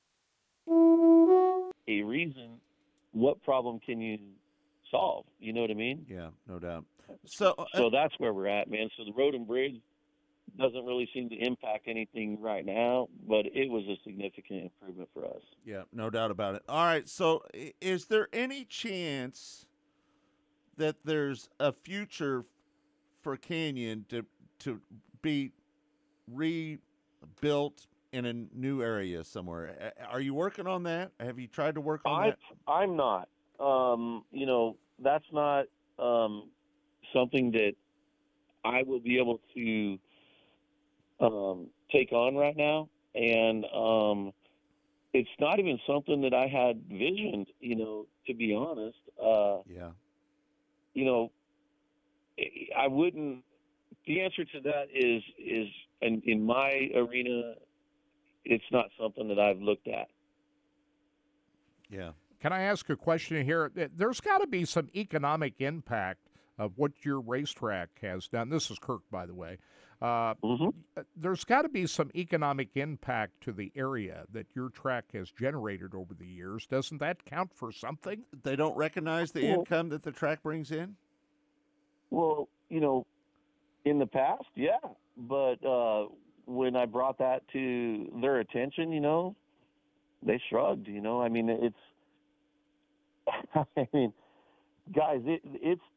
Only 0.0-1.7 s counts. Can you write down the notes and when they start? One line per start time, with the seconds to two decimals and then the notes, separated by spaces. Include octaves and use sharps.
0.68 E4
0.98 E4
1.27 F#4